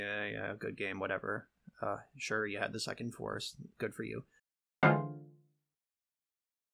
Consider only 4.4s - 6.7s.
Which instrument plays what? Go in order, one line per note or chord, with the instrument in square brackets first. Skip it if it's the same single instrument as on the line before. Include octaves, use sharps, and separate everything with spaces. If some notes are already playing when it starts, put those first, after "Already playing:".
[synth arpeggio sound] D3 E3 G#3 F4 C5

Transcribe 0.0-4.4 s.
Uh, yeah, good game, whatever. Uh, sure, you had the second force, good for you.